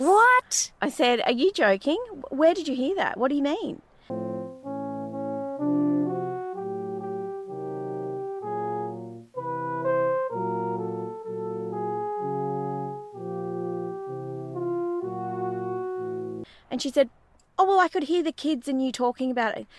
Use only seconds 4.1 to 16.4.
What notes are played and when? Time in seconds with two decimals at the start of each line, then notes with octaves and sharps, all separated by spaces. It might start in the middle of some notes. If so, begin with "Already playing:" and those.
Already playing: A2 F3 C4
4.64 A2 E3 C#4
5.12 C#4
5.59 C3 F3 D4
6.07 F#4
6.53 A2 F#3 G4
7.00 G4
7.47 C3 D#3 F#3 G4
8.41 A#2 F#3 G#4
9.36 C3 E3 B4
9.83 C5
10.30 A#2 F#3 A#4
10.78 A4
11.25 A#2 F#3 A4
11.72 G#4
12.19 C#3 F#3
13.13 A#2 F3 G4
14.07 C3 E3
14.55 F4
15.01 A#2 F#3 F#4
15.96 A2 E3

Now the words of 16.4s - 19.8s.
And she said, Oh, well, I could hear the kids and you talking about it.